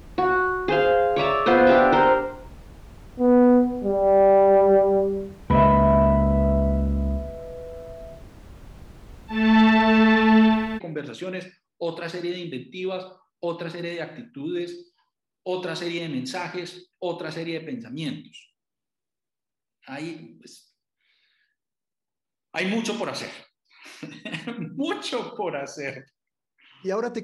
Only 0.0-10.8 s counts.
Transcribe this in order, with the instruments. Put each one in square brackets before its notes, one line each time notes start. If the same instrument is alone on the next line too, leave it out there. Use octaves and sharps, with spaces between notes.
[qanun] F#4
G#4 C5 F5
C#5 D5 E5 A#5
B3 F4 C5 D#5
D4 G4 E5
A#4 C5
[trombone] B3
G3
[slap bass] C#2 A#3 [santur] B4 D#5 E5
[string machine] A3 A5